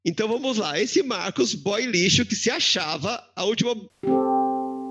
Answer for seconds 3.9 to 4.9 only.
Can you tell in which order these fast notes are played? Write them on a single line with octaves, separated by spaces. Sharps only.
G4 C4 A4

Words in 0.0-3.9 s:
Então vamos lá. Esse Marcos, boy lixo, que se achava a última